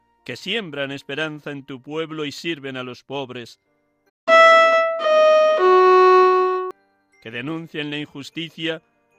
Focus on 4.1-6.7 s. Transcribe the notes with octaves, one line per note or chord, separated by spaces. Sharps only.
E5
D#5
F#4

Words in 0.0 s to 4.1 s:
que siembran esperanza en tu pueblo y sirven a los pobres,